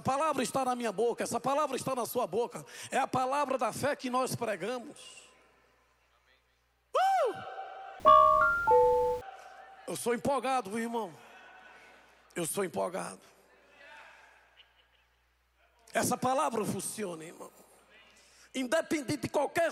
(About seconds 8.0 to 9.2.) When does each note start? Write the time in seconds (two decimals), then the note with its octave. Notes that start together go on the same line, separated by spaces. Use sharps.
8.05 D#5 C#6 D6
8.41 F6
8.67 B4 A5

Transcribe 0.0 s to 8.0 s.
palavra está na minha boca, essa palavra está na sua boca. É a palavra da fé que nós pregamos. Uh!